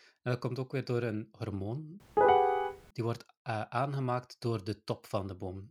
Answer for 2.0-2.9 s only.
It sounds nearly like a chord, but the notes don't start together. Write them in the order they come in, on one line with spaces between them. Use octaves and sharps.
G#4 B4 G4 F#5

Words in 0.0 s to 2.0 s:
En dat komt ook weer door een hormoon.